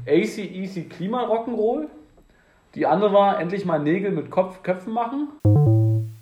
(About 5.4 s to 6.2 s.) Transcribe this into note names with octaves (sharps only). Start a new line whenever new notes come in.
G#2
D3
A2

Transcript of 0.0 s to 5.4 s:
ACEC Klima Rock'n'Roll. Die andere war endlich mal Nägel mit Kopf, Köpfen machen.